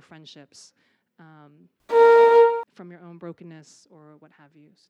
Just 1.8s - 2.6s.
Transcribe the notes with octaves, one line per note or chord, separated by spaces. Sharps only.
A#4